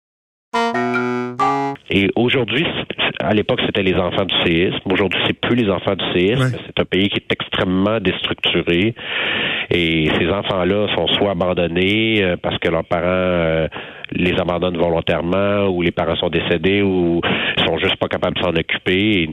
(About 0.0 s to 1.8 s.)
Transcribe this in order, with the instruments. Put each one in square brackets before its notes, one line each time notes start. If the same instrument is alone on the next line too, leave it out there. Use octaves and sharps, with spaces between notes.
[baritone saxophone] A#3 [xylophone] B5
[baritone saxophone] B2 [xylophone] F5 A#6
[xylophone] F6 D7
[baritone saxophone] C#3 [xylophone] G5 D6